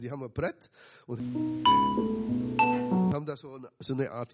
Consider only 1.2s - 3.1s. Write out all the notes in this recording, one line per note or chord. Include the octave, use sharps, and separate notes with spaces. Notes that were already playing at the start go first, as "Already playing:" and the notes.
Already playing: B2
D#4
C#2 B5
A3
B2
B3 A5
F#3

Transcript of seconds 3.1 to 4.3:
haben da so, ein, so eine Art